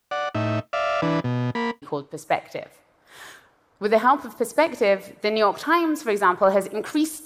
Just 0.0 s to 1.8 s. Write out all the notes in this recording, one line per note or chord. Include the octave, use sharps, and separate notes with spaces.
D5 F#5
A2 D#4 E5
D5 E5 F5
E3 D4 B4
B2
A#3 B5